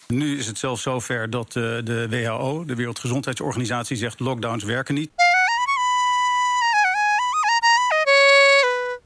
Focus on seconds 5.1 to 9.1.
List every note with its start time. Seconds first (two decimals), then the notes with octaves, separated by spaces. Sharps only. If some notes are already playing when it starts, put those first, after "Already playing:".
5.19 F5
5.34 F#5
5.48 A#5
5.58 B5
5.67 C#6
5.77 B5
6.62 A#5
6.73 G#5
6.84 F#5
6.94 G#5
7.19 B5
7.33 D#6
7.43 G#5
7.49 A#5
7.62 A#5
7.77 B5
7.91 D#5
8.06 C#5
8.63 B4